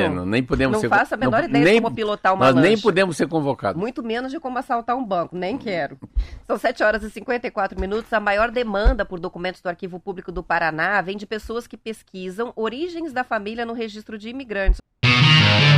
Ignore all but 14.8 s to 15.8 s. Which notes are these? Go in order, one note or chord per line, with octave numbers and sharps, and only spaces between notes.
B2
D#3
G#2
D3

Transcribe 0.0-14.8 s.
Ali, não- nem podemos Não ser. faço a menor não- ideia de nem- como pilotar uma Nós nem lancha. podemos ser convocados. Muito menos de como assaltar um banco, nem quero. São 7 horas e 54 minutos. A maior demanda por documentos do Arquivo Público do Paraná vem de pessoas que pesquisam origens da família no registro de imigrantes.